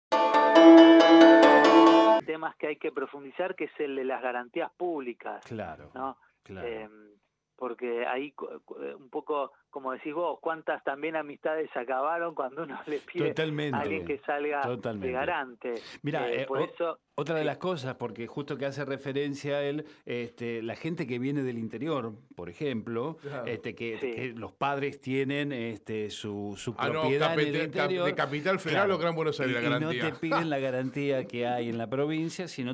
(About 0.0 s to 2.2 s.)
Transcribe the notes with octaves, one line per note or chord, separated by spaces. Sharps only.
A3 D4
A3 D4
E3 E4
A3 E4
E3 E4
A3 D4
D3 D4
A3 E4
A3